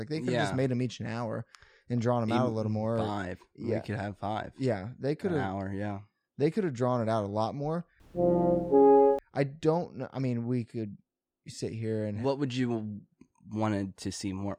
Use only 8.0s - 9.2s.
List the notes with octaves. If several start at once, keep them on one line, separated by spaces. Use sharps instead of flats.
C2 F3
C#4 G#4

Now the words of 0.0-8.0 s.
Like they could have Yeah. just made them each an hour and drawn them out a little more. Five. Yeah. We could have five. Yeah, they could An have hour, yeah. they could have drawn it out a lot more.